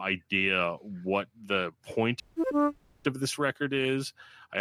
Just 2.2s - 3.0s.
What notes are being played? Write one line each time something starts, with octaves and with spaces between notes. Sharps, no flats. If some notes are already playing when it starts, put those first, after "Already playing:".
E4
C5
D4